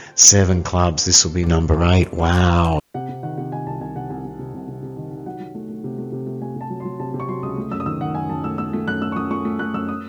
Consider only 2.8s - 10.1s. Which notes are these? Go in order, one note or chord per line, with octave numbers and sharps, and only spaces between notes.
C3 F#5
C3
D#3 F#5
C3 F#5
D#3 G#5
C2 A5
C2 G#5
C3 F#5
C2 G#5
C3
C3
C2
C3
C3
D#3
D#3
F#3 F#5
F#3
A3
A3
C3
A3
C3
A3
A3 G#5
C3 A5
F#3
F#3 C6
C3 A5
C3
C#6
F#3 C6
C#2 D#6
A3
F#2 E6
D#6
D#3 E6
D#3 F#5
F#2 G#5
F#2 A5
A3 E6
A3 E6
A3
F#2 F#6
A3 E6
C#6
F#2 D#6
A3 C#6
A3
A3 F#6
F#2 E6
D#6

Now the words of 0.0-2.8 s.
seven clubs. This will be number eight. Wow.